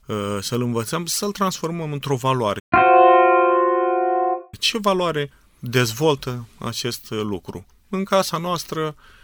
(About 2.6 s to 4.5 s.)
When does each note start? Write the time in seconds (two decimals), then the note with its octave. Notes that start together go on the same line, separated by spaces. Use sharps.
2.74 F4 F#4 C5